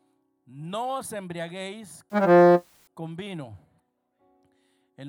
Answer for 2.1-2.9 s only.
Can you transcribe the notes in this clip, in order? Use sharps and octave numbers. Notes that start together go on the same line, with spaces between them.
G#3
G3
F3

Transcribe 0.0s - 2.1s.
No os embriaguéis